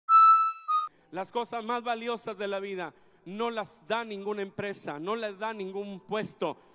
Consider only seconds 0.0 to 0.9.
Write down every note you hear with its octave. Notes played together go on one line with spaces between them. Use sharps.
E6
D#6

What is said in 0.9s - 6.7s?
Las cosas más valiosas de la vida no las da ninguna empresa, no las da ningún puesto.